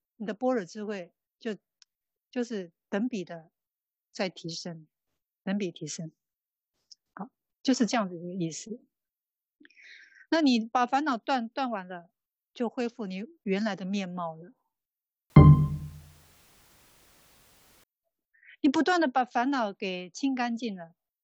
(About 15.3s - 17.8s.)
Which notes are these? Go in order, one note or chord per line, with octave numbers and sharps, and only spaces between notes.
G1 E2 D3 D#3 G3 C6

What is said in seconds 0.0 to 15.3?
你的般若智慧就就是等比的在提升，等比提升。好，就是这样子一个意思。那你把烦恼断断完了，就恢复你原来的面貌了。